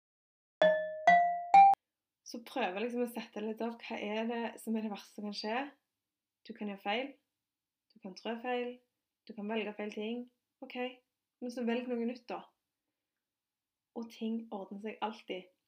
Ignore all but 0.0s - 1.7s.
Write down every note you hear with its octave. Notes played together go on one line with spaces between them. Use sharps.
D#5
F5
G5